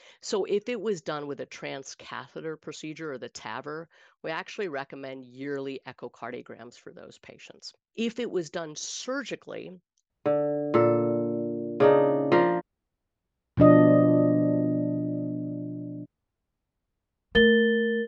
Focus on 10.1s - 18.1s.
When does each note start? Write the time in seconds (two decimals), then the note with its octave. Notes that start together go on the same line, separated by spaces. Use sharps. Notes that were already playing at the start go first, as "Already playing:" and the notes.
10.26 D3
10.74 A#2 A4
11.80 C#3 D4 D#4
12.32 F3 F4 A#4 D5
13.57 B2 F3 D4 D#5
17.35 A3 A#4 A6 G7